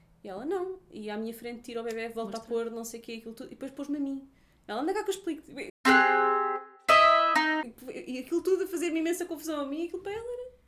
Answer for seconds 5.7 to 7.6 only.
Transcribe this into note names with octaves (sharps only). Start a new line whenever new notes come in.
C4 G4 G#4 F#6
E4 D#5 E5
D#4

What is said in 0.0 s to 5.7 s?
E ela, não. E à minha frente tira o bebê, volta Mostra. a pôr não sei o que, aquilo tudo, e depois pôs-me a mim. Ela, anda cá que eu explico.